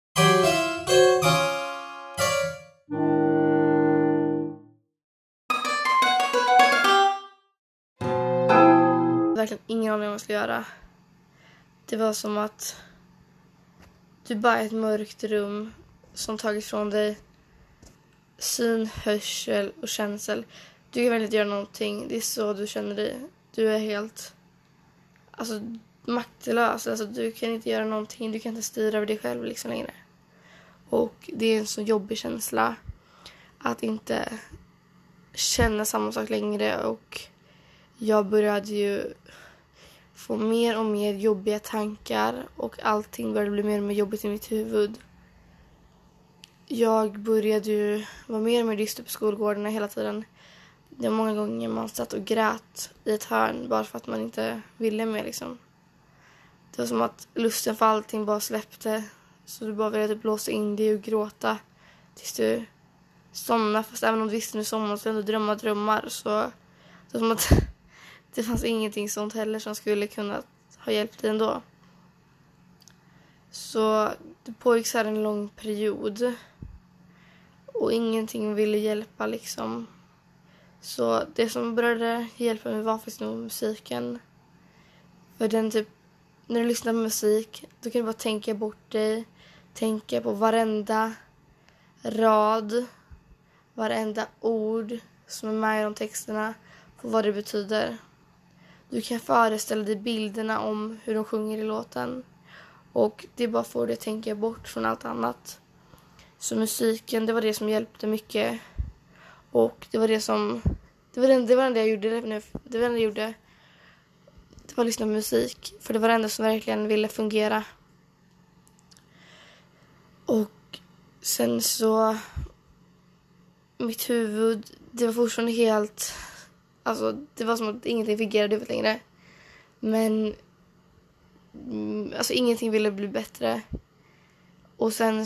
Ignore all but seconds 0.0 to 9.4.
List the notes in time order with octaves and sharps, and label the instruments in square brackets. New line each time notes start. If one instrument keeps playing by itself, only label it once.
[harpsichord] F#3 G4 D5 G#5 B5 C6
E4 F4 E5
F#4 C5 C#5
C#4 F4 A#5 D6 D#6
C#5 D5 F5 B5
[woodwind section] A2 D#3 G#3 D4
[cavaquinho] D#6
D5
C6
F#5
C#5
B4
F#5
C#5
F5
G4
[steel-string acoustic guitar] B2 F3 [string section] C5
[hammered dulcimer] E4 G#4 [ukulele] B4 G5 A5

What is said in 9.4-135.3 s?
verkligen ingen aning om vad jag skulle göra. Det var som att du bara är ett mörkt rum som tagit från dig syn, hörsel och känsel. Du kan verkligen inte göra någonting. Det är så du känner dig. Du är helt alltså, maktlös. Alltså, du kan inte göra någonting. Du kan inte styra över dig själv liksom längre. Och det är en så jobbig känsla att inte känna samma sak längre. Och jag började ju få mer och mer jobbiga tankar och allting började bli mer och mer jobbigt i mitt huvud. Jag började ju vara mer och mer dyster på skolgårdarna hela tiden. Det var många gånger man satt och grät i ett hörn bara för att man inte ville mer liksom. Det var som att lusten för allting bara släppte. Så du bara ville typ blåsa in dig och gråta tills du somnade. Fast även om du visste att du somnade så ändå drömma drömmar. Så det var som att det fanns ingenting sånt heller som skulle kunna ha hjälpt dig ändå. Så det pågick så här en lång period. Och ingenting ville hjälpa liksom. Så det som började hjälpa mig var faktiskt nog musiken. För den typ, när du lyssnar på musik, då kan du bara tänka bort dig. Tänka på varenda rad, varenda ord som är med i de texterna, på vad det betyder. Du kan föreställa dig bilderna om hur de sjunger i låten. Och det bara får dig att tänka bort från allt annat. Så musiken, det var det som hjälpte mycket. Och det var det som... Det var det, det, var det enda jag gjorde nu. Det var det enda jag gjorde. Det var att lyssna på musik. För det var det enda som verkligen ville fungera. Och sen så... Mitt huvud, det var fortfarande helt... Alltså, det var som att ingenting fungerade i huvudet längre. Men... Mm, alltså, ingenting ville bli bättre. Och sen